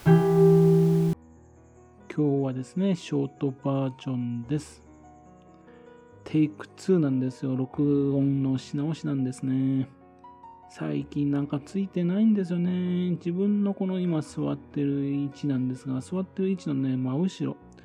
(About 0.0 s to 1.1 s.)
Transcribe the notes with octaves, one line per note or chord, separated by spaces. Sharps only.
E3 G4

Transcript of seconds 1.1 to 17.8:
日はですね、ショートバージョンです。テイク2なんですよ。録音のし直しなんですね。最近なんかついてないんですよね。自分のこの今座ってる位置なんですが、座ってる位置のね、真後ろ。